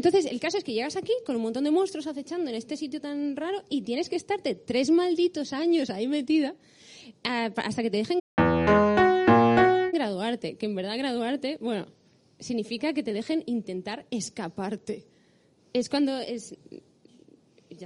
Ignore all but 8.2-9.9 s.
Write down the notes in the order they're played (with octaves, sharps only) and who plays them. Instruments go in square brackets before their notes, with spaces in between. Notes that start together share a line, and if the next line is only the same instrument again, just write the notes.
[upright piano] E2
G#3
F#4
A#2
F#4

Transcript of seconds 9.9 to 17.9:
graduarte. Que en verdad graduarte, bueno, significa que te dejen intentar escaparte. Es cuando es... Ya